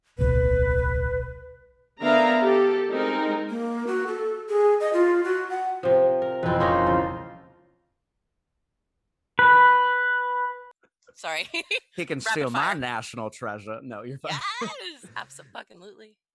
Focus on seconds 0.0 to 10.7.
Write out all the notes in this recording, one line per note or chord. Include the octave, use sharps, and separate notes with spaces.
D1 B1 B4
D3 B3 A#4 E5 F5 A#5
G4 A4
G#3 C4 D#4 A#4
A#3
F#4
A4
G#4
D#5
F4
F#4
F#5
C3 F3
A#4
E1 F2 C4 B4
A#3 C#4 D#4 C6 G6 A#6
C#2 F4
B4